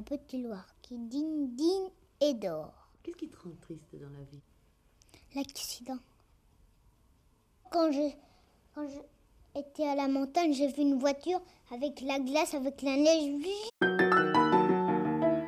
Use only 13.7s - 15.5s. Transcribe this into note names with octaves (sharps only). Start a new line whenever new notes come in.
F#3 G6
F#3 A6
E6
D#3 F#6
D#2 B5
F#3 A5
F#3
D#2
D#2
E4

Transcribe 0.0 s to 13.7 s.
petit loir qui dîne, dîne et dort. Qu'est-ce qui te rend triste dans la vie? L'accident. Quand je, quand je étais à la montagne, j'ai vu une voiture avec la glace, avec la neige